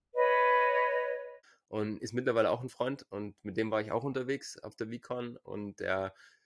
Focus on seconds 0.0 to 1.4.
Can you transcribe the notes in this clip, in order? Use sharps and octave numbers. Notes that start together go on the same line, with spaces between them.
B4 C#5 D#5